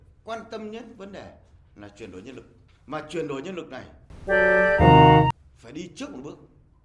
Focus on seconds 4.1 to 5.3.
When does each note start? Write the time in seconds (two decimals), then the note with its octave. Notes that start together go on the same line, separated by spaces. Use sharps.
4.28 F#3 G4 A4 D5
4.79 D#2 C3 D#3 F3 F#4 F5 A#5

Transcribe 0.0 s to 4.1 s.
quan tâm nhất vấn đề là chuyển đổi nhân lực. Mà chuyển đổi nhân lực này